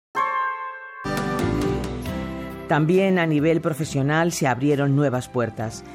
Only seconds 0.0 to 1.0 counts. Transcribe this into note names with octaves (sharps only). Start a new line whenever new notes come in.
A4 C5 C#5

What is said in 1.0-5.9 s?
También a nivel profesional se abrieron nuevas puertas.